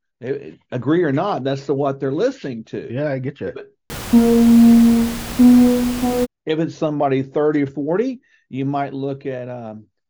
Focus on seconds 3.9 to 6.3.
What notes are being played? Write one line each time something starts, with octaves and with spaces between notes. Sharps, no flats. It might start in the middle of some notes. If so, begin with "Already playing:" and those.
A#3
B3
B3